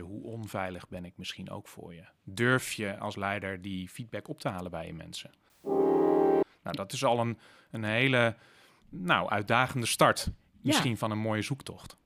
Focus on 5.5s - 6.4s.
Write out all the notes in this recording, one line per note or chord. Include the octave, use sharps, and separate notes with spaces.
F2 D#3 G#3 C#4 G4